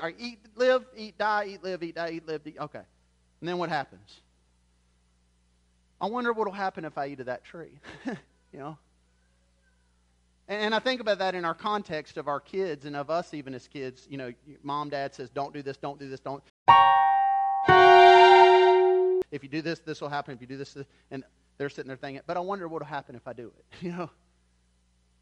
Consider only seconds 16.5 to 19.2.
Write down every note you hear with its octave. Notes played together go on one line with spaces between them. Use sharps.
G5 A#5 C#6
F#4 F5 G5 A#5